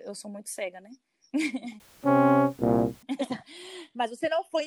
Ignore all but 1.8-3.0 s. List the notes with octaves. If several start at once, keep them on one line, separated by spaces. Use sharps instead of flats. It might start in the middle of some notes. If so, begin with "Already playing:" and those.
C3 C4 C#4
C2 A#2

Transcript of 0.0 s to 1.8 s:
eu sou muito cega, né?